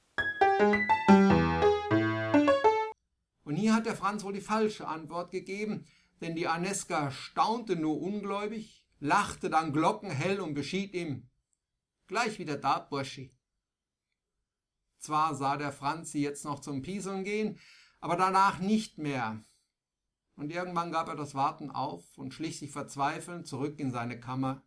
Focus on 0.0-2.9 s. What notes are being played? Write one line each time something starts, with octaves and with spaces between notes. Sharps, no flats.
G#6
G4
G#3
B6
A5
G3
E2
G#4
A2
D4
C#5
A4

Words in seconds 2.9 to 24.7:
Und hier hat der Franz wohl die falsche Antwort gegeben, denn die Aneska staunte nur ungläubig, lachte dann glockenhell und beschied ihm, gleich wieder da, Burschi. Zwar sah der Franz sie jetzt noch zum Pieseln gehen, aber danach nicht mehr. Und irgendwann gab er das Warten auf und schlich sich verzweifelnd zurück in seine Kammer